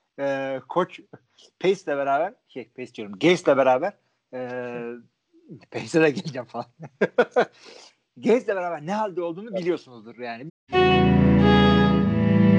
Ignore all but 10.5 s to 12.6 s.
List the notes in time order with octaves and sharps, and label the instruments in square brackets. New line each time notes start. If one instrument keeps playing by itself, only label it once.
[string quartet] E2 C#3 E3 G3 F#4
G#4
A2 E3 G3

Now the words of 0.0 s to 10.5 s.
e, koç Pace'le beraber şey Pace diyorum Gaze'le beraber e, Pace'e de geleceğim falan. Gaze'le beraber ne halde olduğunu biliyorsunuzdur yani.